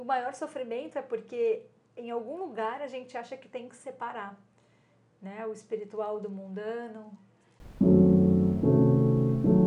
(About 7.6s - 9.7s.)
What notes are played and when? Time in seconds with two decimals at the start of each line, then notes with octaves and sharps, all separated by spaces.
7.81 F#2 D#3 A3 C4 F#4
8.63 C3 D#3 A3 C#4 F#4
9.44 D#3 F#3 A3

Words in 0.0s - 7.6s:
o maior sofrimento é porque, em algum lugar, a gente acha que tem que separar né? o espiritual do mundano,